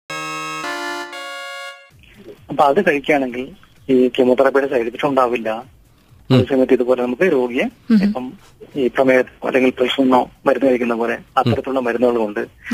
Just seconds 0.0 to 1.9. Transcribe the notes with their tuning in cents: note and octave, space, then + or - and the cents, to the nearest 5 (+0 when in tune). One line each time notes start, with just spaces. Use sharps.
D#3 +0 C#5 -30 E6 -45
D4 -10 F4 +0 B5 +0
C#5 +0 F5 +25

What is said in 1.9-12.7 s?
അപ്പൊ അത് കഴിക്കുകയാണെങ്കിൽ ഈ കെമോതെറാപ്പിയുടെ സൈഡ് എഫക്റ്റ് ഉണ്ടാവില്ല. അതേസമയത്ത് ഇതുപോലെ നമുക്ക് രോഗിയെ ഇപ്പം ഈ പ്രമേയ അല്ലെങ്കിൽ പ്രശ്നമോ മരുന്ന് കഴിക്കുന്ന പോലെ അത്തരത്തിലുള്ള മരുന്നുകൾ കൊണ്ട്